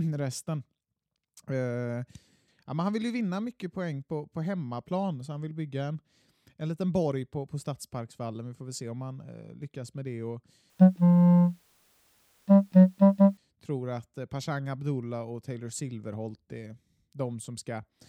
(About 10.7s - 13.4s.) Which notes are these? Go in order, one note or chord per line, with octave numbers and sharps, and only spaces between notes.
F#3
F3
G3
F#3
G3
G3